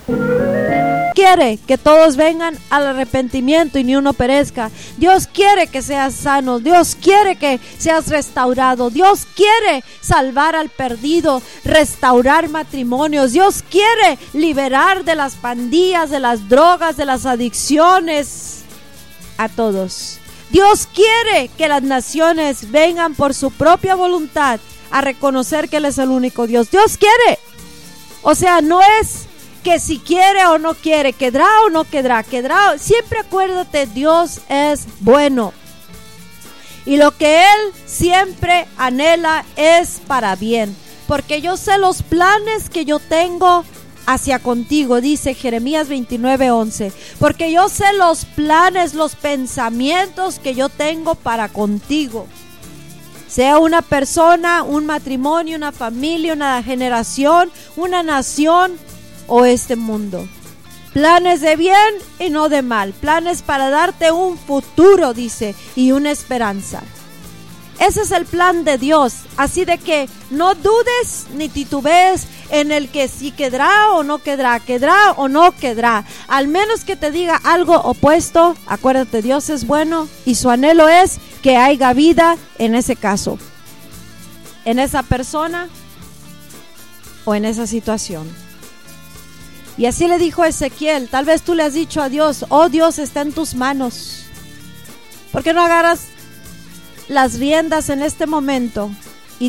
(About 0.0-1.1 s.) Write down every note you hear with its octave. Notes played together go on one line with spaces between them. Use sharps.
D#3 G#3 B3 A#4
A#4
B4
B2 G#3 B3 C#5
D#5
D#3 A#3 C#4 F5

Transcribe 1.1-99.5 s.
quiere que todos vengan al arrepentimiento y ni uno perezca. Dios quiere que seas sano. Dios quiere que seas restaurado. Dios quiere salvar al perdido, restaurar matrimonios. Dios quiere liberar de las pandillas, de las drogas, de las adicciones a todos. Dios quiere que las naciones vengan por su propia voluntad a reconocer que Él es el único Dios. Dios quiere. O sea, no es que si quiere o no quiere, quedará o no quedará, quedará. Siempre acuérdate, Dios es bueno. Y lo que Él siempre anhela es para bien. Porque yo sé los planes que yo tengo hacia contigo, dice Jeremías 29:11. Porque yo sé los planes, los pensamientos que yo tengo para contigo. Sea una persona, un matrimonio, una familia, una generación, una nación, o este mundo. Planes de bien y no de mal. Planes para darte un futuro, dice, y una esperanza. Ese es el plan de Dios. Así de que no dudes ni titubees en el que si quedará o no quedará, quedará o no quedará. Al menos que te diga algo opuesto, acuérdate, Dios es bueno y su anhelo es que haya vida en ese caso, en esa persona o en esa situación. Y así le dijo Ezequiel, tal vez tú le has dicho a Dios, oh Dios está en tus manos. ¿Por qué no agarras las riendas en este momento y